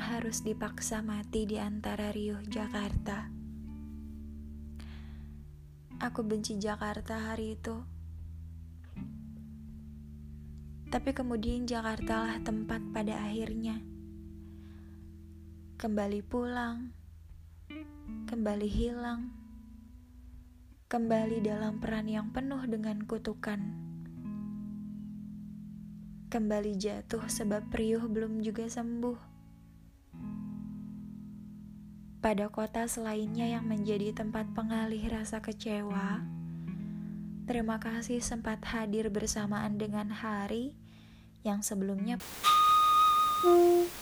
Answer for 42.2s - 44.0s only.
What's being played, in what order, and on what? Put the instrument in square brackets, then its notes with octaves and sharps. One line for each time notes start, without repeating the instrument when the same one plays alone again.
[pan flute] D#6
[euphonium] F4